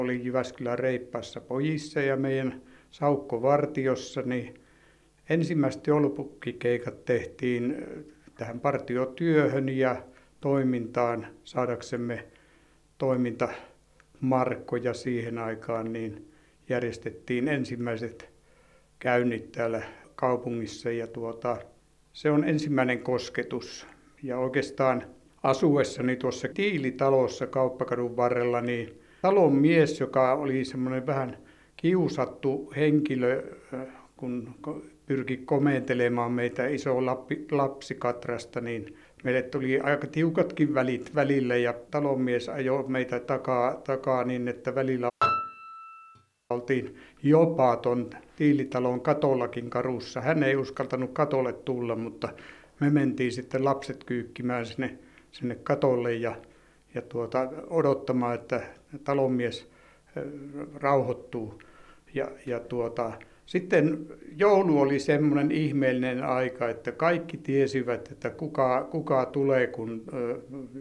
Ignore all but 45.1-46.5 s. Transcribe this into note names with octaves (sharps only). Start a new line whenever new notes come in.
E6